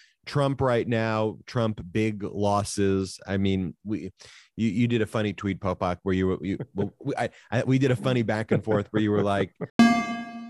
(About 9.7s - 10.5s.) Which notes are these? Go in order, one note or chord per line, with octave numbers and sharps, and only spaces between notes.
A#3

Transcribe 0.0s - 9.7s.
Trump right now, Trump big losses. I mean, we you, you did a funny tweet, Popok, where you were you we, I, I, we did a funny back and forth where you were like,